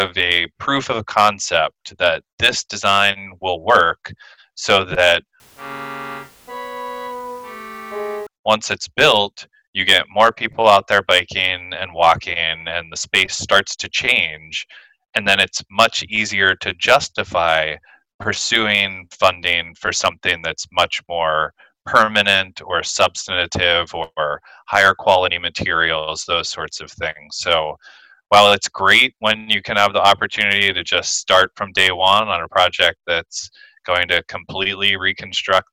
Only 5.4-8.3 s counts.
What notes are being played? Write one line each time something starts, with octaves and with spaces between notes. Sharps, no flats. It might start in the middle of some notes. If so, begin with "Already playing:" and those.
C#3 A#3 G4
B3 C#5 B5
A3 G4
G#3